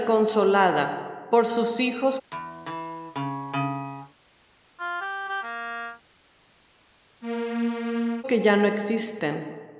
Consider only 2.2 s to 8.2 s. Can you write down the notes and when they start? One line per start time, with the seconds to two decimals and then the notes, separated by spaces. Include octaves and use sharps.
2.32 E2
2.66 E3
3.16 C#3
3.53 C#3
4.80 F4
5.01 G4
5.29 G4
5.43 A#3
7.21 A#3